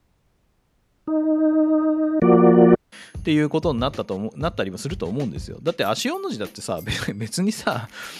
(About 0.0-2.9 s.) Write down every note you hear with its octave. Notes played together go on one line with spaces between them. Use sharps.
D#4
F3 A#3 F#4 D5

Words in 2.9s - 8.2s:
っていうことになったと思なったりもすると思うんですよ。だって足音の字だってさ別にさ